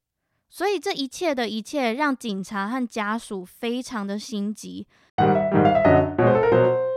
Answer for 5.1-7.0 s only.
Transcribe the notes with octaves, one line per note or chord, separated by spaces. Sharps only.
G#2 D#3 G3 F#5
E5
G#2 D#3 G3
F5
E5
F#2 D3 F#3 D#5
B2 G#3 C5 C#5
A4
A#4
B2 F#3 C5